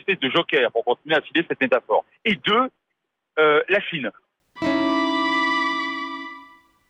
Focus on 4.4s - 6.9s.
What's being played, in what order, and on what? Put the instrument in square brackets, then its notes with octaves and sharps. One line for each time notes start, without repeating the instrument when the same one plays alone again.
[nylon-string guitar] C#4 D#4 E4 [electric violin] B5 D6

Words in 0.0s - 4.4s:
espèce de joker pour continuer à filer cette métaphore. Et deux, euh, la Chine.